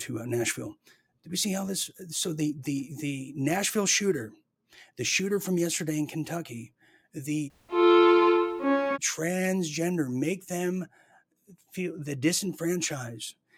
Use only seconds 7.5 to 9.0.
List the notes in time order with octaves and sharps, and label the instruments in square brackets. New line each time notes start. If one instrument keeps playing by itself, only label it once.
[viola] F4 A4
C#4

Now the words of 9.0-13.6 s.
transgender, make them feel the disenfranchised,